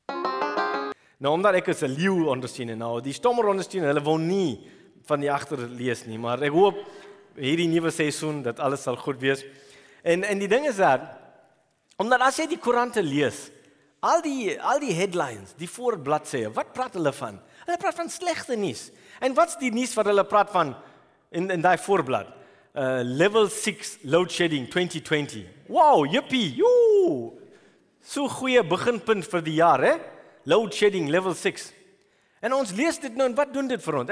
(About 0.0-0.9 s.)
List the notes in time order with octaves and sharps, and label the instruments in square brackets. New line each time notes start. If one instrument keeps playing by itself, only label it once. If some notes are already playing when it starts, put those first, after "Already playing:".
[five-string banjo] C#4
[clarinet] F4
[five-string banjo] C4 [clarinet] F#4
[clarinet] G4
[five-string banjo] D4 [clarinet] G#4
[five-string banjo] F4 G4
C#4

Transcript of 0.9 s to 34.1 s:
Nou omdat ek is 'n leeu ondersteun en nou die stommer ondersteun, hulle wil nie van die agter lees nie, maar ek hoop hierdie nuwe seisoen dat alles sal goed wees. En en die ding is dat omdat as jy die koerante lees, al die al die headlines, die voorbladsye, wat praat hulle van? Hulle praat van slegte nuus. En wat's die nuus wat hulle praat van in in daai voorblad? Uh level 6 load shedding 2020. Wow, yippie. Yoo. So goeie beginpunt vir die jaar, hè? Load shedding level 6. En ons lees dit nou en wat doen dit vir ons?